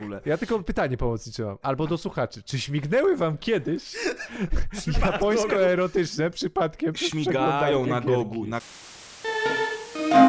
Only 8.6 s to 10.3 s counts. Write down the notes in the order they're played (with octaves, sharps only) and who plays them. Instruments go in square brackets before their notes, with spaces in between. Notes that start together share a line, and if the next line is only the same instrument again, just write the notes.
[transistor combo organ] A4
[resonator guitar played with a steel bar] A#4
[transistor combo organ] D#4
[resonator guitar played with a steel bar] G#3 C4 F5